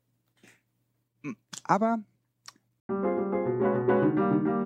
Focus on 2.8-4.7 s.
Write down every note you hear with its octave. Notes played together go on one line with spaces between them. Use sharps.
G3
C4 F4 G#4
G3
C4 F4 G#4
B2
G#3 C#4 F#4 B4
B2
G#3 C#4 F#4 B4
D#3
G3 A#3
D#3
G3 A#3